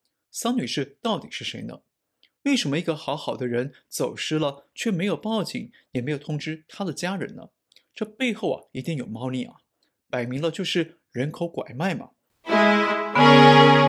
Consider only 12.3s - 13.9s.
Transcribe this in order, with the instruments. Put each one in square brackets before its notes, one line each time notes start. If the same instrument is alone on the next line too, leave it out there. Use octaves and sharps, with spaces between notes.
[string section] G#3 E4
[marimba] D3 B3 [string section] C#4 G#4 A#4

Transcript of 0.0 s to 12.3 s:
桑女士到底是谁呢？为什么一个好好的人走失了，却没有报警，也没有通知他的家人呢？这背后啊，一定有猫腻啊！摆明了就是人口拐卖嘛！